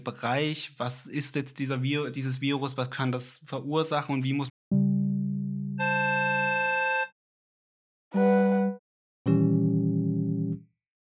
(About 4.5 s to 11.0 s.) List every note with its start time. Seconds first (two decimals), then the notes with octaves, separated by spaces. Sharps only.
4.71 C#3 G3
5.79 C5 A5
8.14 G3 B4 F#5
9.26 A#2 D#3 E3 G3 C#4 G4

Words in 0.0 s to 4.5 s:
Bereich, was ist jetzt dieser Vir dieses Virus, was kann das verursachen und wie muss